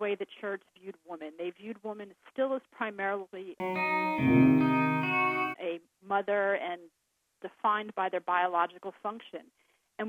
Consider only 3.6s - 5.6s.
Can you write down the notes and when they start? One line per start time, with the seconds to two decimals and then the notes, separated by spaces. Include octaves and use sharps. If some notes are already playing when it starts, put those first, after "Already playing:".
Already playing: F#3
3.76 D#4
4.18 C3 D#3
4.26 A#2
4.33 C3
4.61 D#4
5.03 F#4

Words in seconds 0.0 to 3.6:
way the church viewed women. They viewed women still as primarily